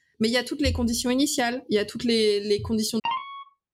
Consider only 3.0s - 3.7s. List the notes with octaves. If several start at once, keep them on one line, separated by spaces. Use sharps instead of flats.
A#5
C6
C#6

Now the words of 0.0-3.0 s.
Mais il y a toutes les conditions initiales, il y a toutes les, les conditions